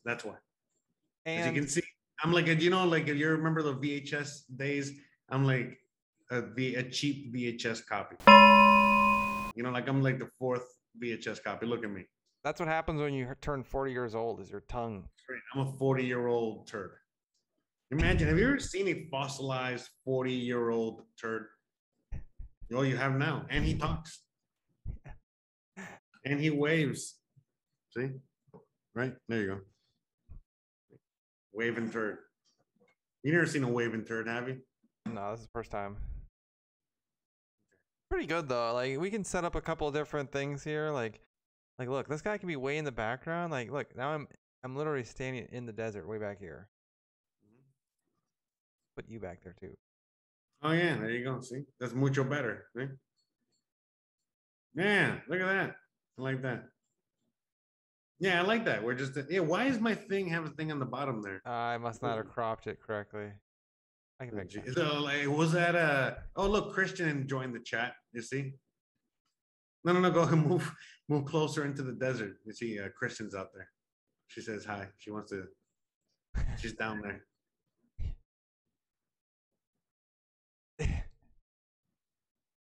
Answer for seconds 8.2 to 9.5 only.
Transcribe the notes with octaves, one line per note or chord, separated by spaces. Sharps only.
G#3 C6 D#7